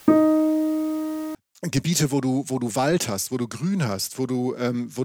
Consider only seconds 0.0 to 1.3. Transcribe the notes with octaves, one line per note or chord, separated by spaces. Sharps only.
D#4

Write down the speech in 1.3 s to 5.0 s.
Gebiete, wo du, wo du Wald hast, wo du Grün hast, wo du, ähm, wo